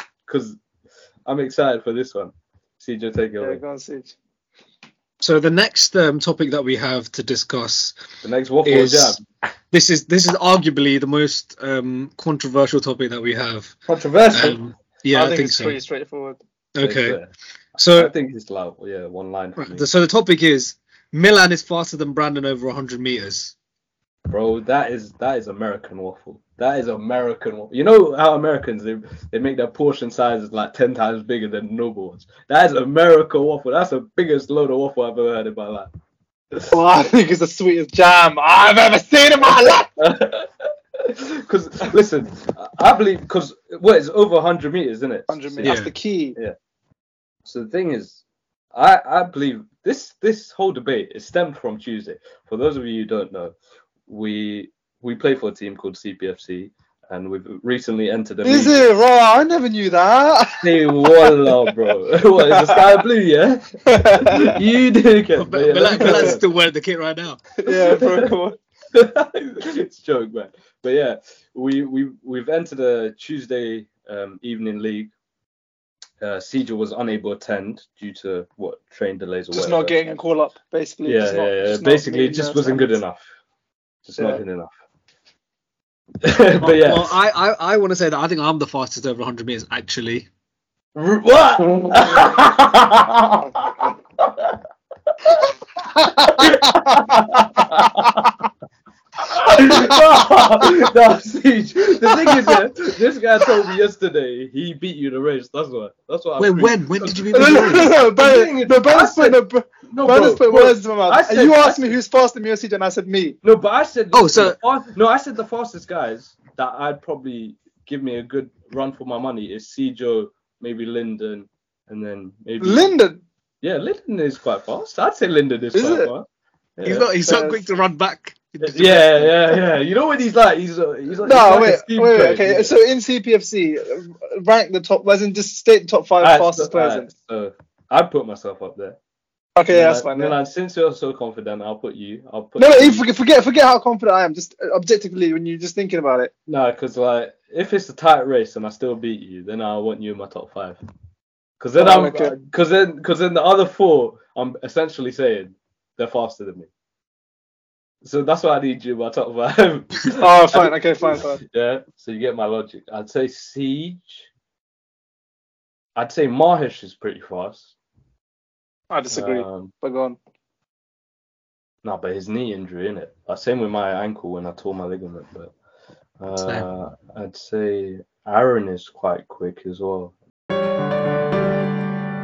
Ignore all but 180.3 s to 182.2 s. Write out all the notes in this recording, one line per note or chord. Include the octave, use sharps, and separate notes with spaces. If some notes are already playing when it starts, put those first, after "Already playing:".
G3 C#5
D3
D5
D3
G3 D5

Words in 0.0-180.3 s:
because I'm excited for this one. CJ, take it yeah, away. go on, Siege. So the next um, topic that we have to discuss The next waffle is jab. this is this is arguably the most um, controversial topic that we have. Controversial. Um, yeah, I, think, it's so. pretty straightforward. Okay, so I think it's loud. yeah, one line right, so the topic is Milan is faster than Brandon over 100 meters. Bro, that is that is American waffle. That is American waffle. You know how Americans they they make their portion sizes like ten times bigger than noble ones. That is American waffle. That's the biggest load of waffle I've ever heard in my life. Well, I think it's the sweetest jam I've ever seen in my life. Because listen, I believe because what it's over 100 meters, isn't it? 100 minutes. Yeah. That's the key. Yeah. So the thing is, I I believe this this whole debate is stemmed from Tuesday. For those of you who don't know, we we play for a team called CPFC, and we've recently entered a Is league. it? Right, I never knew that. Hey, wallah, bro. what is the sky blue? Yeah, you do get. But Milan, Milan's still wearing the kit right now. yeah, bro, come on. it's a joke, man. But yeah, we we we've entered a Tuesday um, evening league. Uh, Caesar was unable to attend due to what train delays or Just whatever. not getting a call up, basically. yeah, just not, yeah, yeah. just Basically, it just wasn't good enough. Just Yeah. not good enough. but yeah, Well, I I, I want to say that I think I'm the fastest over 100 meters actually. R- what? no, Siege. The thing is, yeah, this guy told me yesterday he beat you in a race. That's what. That's what. I Wait, proved. when? When did you beat No, me? no, no, no, The thing no, is, no, I Brandon's said- put, no, Br- No, Brandon's bro, put bro. words in my mouth. I said- you I asked said- me who's faster, me or CJ, and I said me. No, but I said. Oh, so- the fast- no, I said the fastest guys that I'd probably give me a good run for my money is Cjo, maybe Lyndon, and then maybe Lyndon. Yeah, Lyndon is quite fast. I'd say Lyndon is, Is quite it? fast. Yeah. He's not. He's not Yes. quick to run back. Yeah, yeah, yeah. You know what he's like? He's uh, he's like, No, he's like wait, a wait, wait, okay. yeah. So in CPFC, uh, rank the top, as in just state the top five Alright, fastest so, players. alright, so I'd put myself up there. Okay, yeah, Milan- that's fine. Yeah. Milan, since you're so confident, I'll put you. I'll put. No, no, you. you forget, forget, forget how confident I am. Just uh, objectively, when you're just thinking about it. No, because like if it's a tight race and I still beat you, then I want you in my top five. Because then Oh, I'm, okay. because then, because then the other four, I'm essentially saying they're faster than me. So that's why I need you in my top five. Oh, fine. Okay, fine, fine. yeah. So you get my logic. I'd say Siege. I'd say Mahesh is pretty fast. I disagree. Um, but go on. no, but his knee injury, in it. Uh, same with my ankle when I tore my ligament. But uh, I'd say Aaron is quite quick as well.